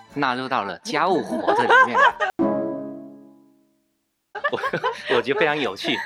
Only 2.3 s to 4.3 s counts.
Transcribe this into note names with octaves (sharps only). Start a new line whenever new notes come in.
G#3 C#4 E4